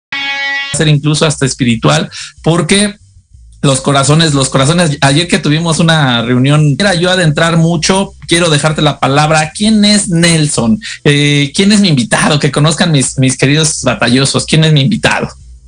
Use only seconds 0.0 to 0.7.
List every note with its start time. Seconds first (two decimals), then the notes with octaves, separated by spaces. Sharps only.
0.13 C#4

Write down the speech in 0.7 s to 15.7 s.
ser incluso hasta espiritual, porque los corazones, los corazones. Ayer que tuvimos una reunión, era yo adentrar mucho. Quiero dejarte la palabra. ¿Quién es Nelson? Eh, ¿Quién es mi invitado? Que conozcan mis, mis queridos batallosos. ¿Quién es mi invitado?